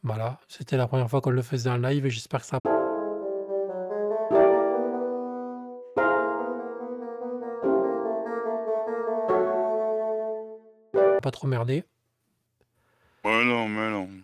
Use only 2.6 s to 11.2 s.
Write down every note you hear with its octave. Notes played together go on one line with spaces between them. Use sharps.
G3 E4 A4 C5 F5 G#5
G#3
G3
G3
F#3
G#3
A3
A3 E4 G4 A#4 D5
A#3
B3
B3
A3 E4 G#4 C5 F5 A#5
A#3
B3
A#3
B3
A#3
B3
A#3
A3 C#4 E4 G4 C5 F5
A#3
A3
A#3
A3
A3
A#3
A3
F#4 A4 C#5 E5
A3 G4 B4 D5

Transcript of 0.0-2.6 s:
Voilà, c'était la première fois qu'on le faisait en live et j'espère que ça va